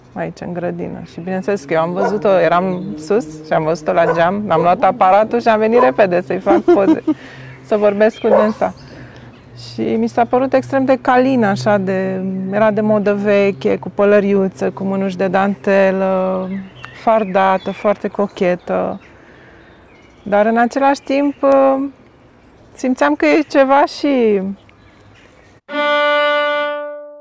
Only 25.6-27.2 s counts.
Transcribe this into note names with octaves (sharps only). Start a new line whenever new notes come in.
D4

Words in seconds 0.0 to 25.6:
aici în grădină. Și bineînțeles că eu am văzut-o, eram sus și am văzut-o la geam, am luat aparatul și am venit repede să-i fac poze, să vorbesc cu dânsa. Și mi s-a părut extrem de calin, așa, de, era de modă veche, cu pălăriuță, cu mânuși de dantelă, fardată, foarte cochetă. Dar în același timp simțeam că e ceva și